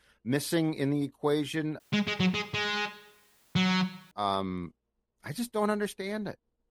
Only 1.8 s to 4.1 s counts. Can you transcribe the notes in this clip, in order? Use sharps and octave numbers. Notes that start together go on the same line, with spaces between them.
G#3
G#3
F#3
G#3
G#3
F#3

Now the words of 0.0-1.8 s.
missing in the equation.